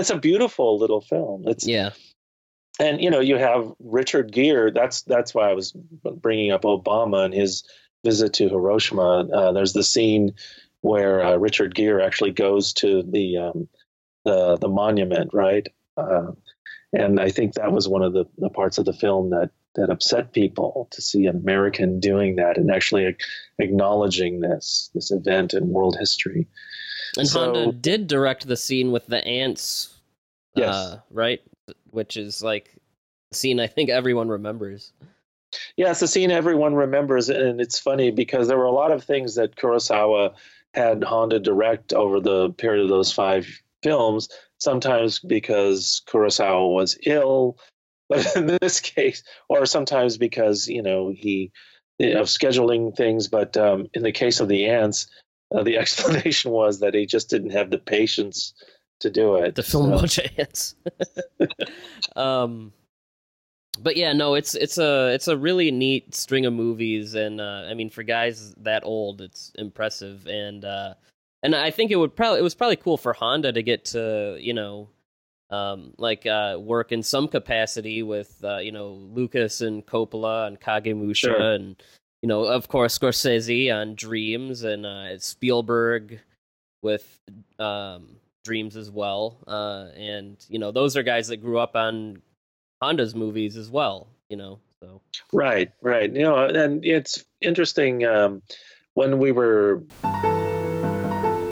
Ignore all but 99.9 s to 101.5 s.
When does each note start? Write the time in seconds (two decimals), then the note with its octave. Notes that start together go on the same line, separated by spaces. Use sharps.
100.03 G2 A5
100.14 A#5
100.23 E3 A4 A5
100.44 E3
100.63 E3
100.83 G2
101.04 G2
101.11 A#5
101.23 F2 A4 A5